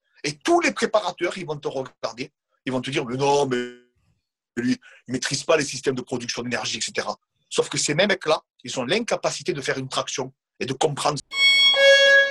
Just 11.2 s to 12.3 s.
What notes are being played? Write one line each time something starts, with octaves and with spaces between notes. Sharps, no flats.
C#6
C#5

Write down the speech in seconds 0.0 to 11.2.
et tous les préparateurs, ils vont te regarder, ils vont te dire, mais non, mais lui, il ne maîtrise pas les systèmes de production d'énergie, etc. Sauf que ces mêmes mecs-là, ils ont l'incapacité de faire une traction et de comprendre